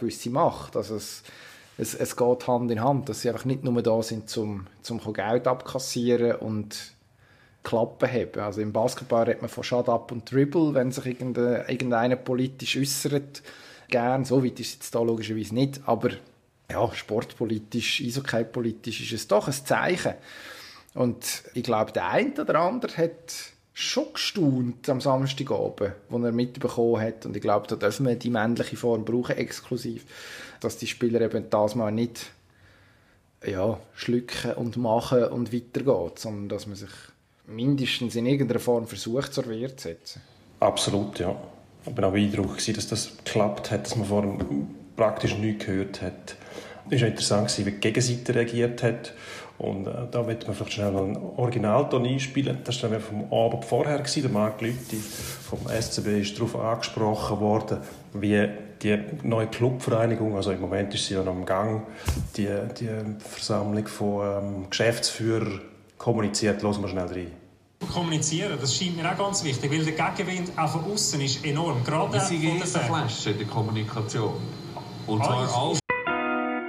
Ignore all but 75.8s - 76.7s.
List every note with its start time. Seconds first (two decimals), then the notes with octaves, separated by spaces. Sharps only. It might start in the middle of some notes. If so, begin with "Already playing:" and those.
75.90 B4
76.07 B3 D#4 F4 F5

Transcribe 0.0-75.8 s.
gewisse Macht. Also es, es, es geht Hand in Hand, dass sie einfach nicht nur da sind, zum, zum Geld abkassieren und Klappen haben. Also im Basketball redet man von Shut Up und Dribble, wenn sich irgendeiner irgendeine politisch äußert, gern. So weit ist es jetzt da logischerweise nicht, aber ja, sportpolitisch, eishockey-politisch ist es doch ein Zeichen. Und ich glaube, der eine oder andere hat schon gestaunt am Samstagabend, wo er mitbekommen hat. Und ich glaube, da dürfen wir die männliche Form brauchen, exklusiv. Dass die Spieler eben das mal nicht ja, schlucken und machen und weitergeht, sondern dass man sich mindestens in irgendeiner Form versucht, zur Wehr zu setzen. Absolut, ja. Ich war auch beeindruckt, dass das geklappt hat, dass man vorher praktisch nichts gehört hat. Es war interessant, wie die Gegenseite reagiert hat. Und äh, da wird man vielleicht schnell noch einen Originalton einspielen. Das war vom Abend vorher. Gewesen. Der Marc Lüthi vom SCB ist darauf angesprochen worden, wie die neue Clubvereinigung, also im Moment ist sie ja noch im Gang, die, die Versammlung von ähm, Geschäftsführern kommuniziert. Hören wir schnell rein kommunizieren, das scheint mir auch ganz wichtig, weil der Gegenwind auch von außen ist enorm. Gerade Wir sind Flasche in der Kommunikation. Und zwar ah, alles.